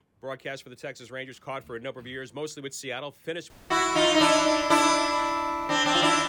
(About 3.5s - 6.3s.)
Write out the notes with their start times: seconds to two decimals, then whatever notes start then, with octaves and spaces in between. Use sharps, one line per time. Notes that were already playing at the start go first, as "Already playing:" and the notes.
3.70 E4 F#4
3.95 D#4 F4
4.15 D#4
4.21 D4 E4
4.70 D4 E4
5.69 C4 D4
5.86 C4 D4
5.95 F4
6.02 D4 E4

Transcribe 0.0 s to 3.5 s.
broadcast for the Texas Rangers, caught for a number of years, mostly with Seattle, finished